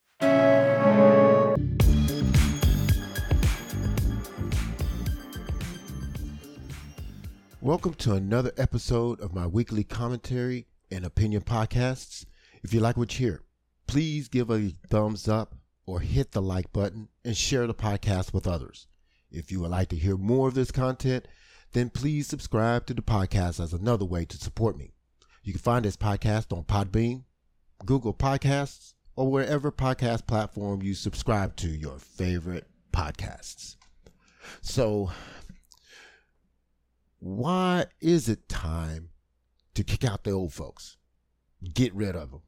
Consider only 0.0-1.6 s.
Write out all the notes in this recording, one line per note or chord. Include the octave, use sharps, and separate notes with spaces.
A#2 C#3 F3 C#4 E5
D3 G#3 A3 C#5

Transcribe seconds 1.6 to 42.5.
Welcome to another episode of my weekly commentary and opinion podcasts. If you like what you hear, please give a thumbs up or hit the like button and share the podcast with others. If you would like to hear more of this content, then please subscribe to the podcast as another way to support me. You can find this podcast on Podbean, Google Podcasts, or wherever podcast platform you subscribe to your favorite podcasts. So why is it time to kick out the old folks? Get rid of them.